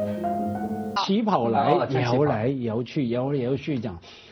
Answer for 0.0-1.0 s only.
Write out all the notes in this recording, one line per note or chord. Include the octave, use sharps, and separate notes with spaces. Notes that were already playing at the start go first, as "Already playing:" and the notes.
Already playing: G#2 D#5
F3
F5
G#2
F#5
A3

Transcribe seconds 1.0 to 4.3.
旗袍来摇来摇去，摇来摇去这样。